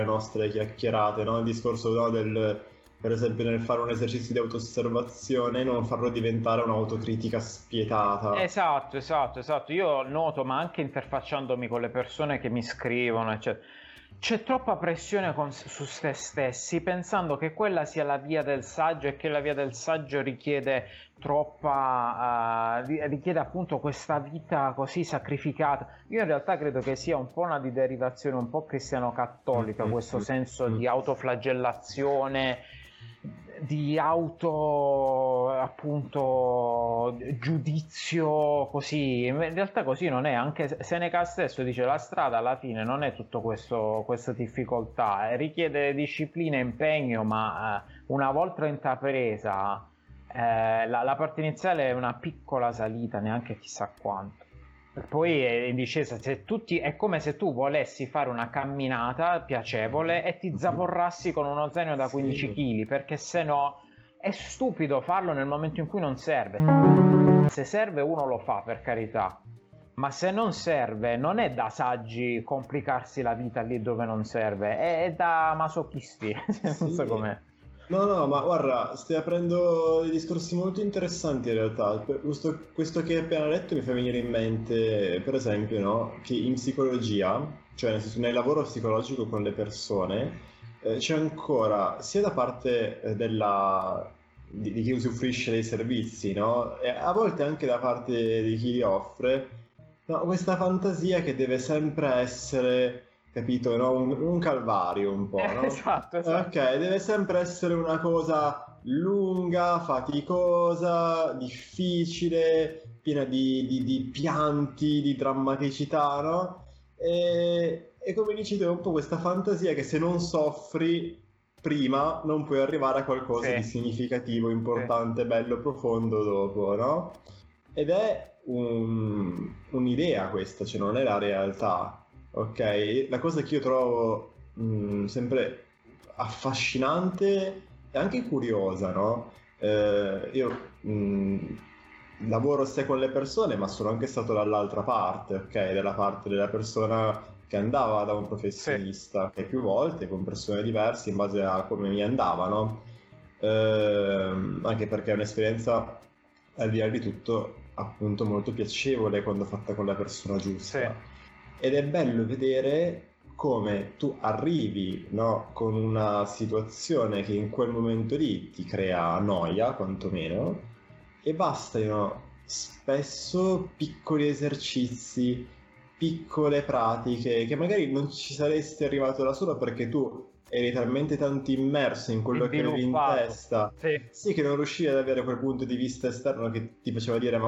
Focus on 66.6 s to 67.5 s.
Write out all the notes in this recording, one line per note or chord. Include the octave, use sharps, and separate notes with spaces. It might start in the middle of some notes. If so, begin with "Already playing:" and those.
Already playing: D#3
C#4
D3 F#3
F#3
F#3
F#3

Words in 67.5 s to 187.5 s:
Se serve uno lo fa, per carità. Ma se non serve, non è da saggi complicarsi la vita lì dove non serve, è, da masochisti. non so com'è. No, no, ma guarda, stai aprendo dei discorsi molto interessanti in realtà. Questo, questo, che hai appena detto mi fa venire in mente, per esempio, no, che in psicologia, cioè nel, lavoro psicologico con le persone, eh, c'è ancora, sia da parte eh, della, di, di, chi usufruisce dei servizi, no, e a volte anche da parte di chi li offre, no, questa fantasia che deve sempre essere capito? No? Un, un, calvario un po', no? esatto, esatto. Ok, deve sempre essere una cosa lunga, faticosa, difficile, piena di, di, di pianti, di drammaticità, no? E, e come dici tu, è un po' questa fantasia che se non soffri prima non puoi arrivare a qualcosa sì. di significativo, importante, sì. bello, profondo dopo, no? Ed è un, un'idea questa, cioè non è la realtà. Ok, la cosa che io trovo mh, mm, sempre affascinante e anche curiosa, no? Eh, io mh, mm, lavoro sia con le persone, ma sono anche stato dall'altra parte, ok? Della parte della persona che andava da un professionista, sì. che più volte con persone diverse in base a come mi andava, no? Eh, anche perché è un'esperienza al di là di tutto appunto molto piacevole quando fatta con la persona giusta. Sì ed è bello vedere come tu arrivi no, con una situazione che in quel momento lì ti crea noia, quantomeno, e bastano spesso piccoli esercizi, piccole pratiche che magari non ci saresti arrivato da solo perché tu eri talmente tanto immerso in quello che avevi in testa, sì. sì. che non riuscivi ad avere quel punto di vista esterno che ti faceva dire ma